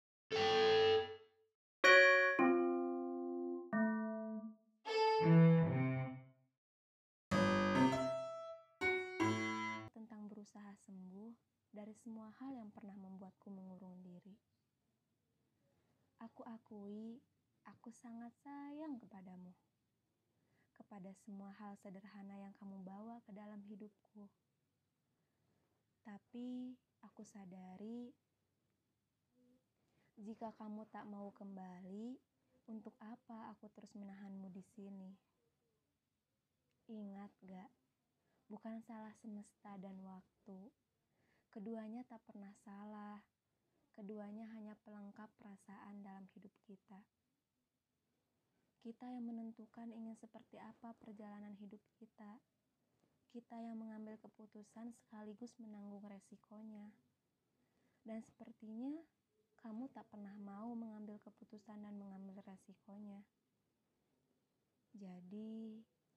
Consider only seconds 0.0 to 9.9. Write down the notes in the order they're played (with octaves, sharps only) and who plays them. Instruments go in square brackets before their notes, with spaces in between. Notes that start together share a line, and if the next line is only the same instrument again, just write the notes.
[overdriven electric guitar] A4 G5
[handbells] F#4 C#5 F#6 A#6 D7
C4 F4
A3
[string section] A4
E3
C3
[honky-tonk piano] G1
C3
E5
F#4
A2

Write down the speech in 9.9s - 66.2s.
tentang berusaha sembuh dari semua hal yang pernah membuatku mengurung diri. Aku akui, aku sangat sayang kepadamu kepada semua hal sederhana yang kamu bawa ke dalam hidupku. Tapi aku sadari, jika kamu tak mau kembali, untuk apa aku terus menahanmu di sini? Ingat gak, bukan salah semesta dan waktu. Keduanya tak pernah salah. Keduanya hanya pelengkap perasaan dalam hidup kita. Kita yang menentukan ingin seperti apa perjalanan hidup kita. Kita yang mengambil keputusan sekaligus menanggung resikonya. Dan sepertinya kamu tak pernah mau mengambil keputusan dan mengambil resikonya. Jadi,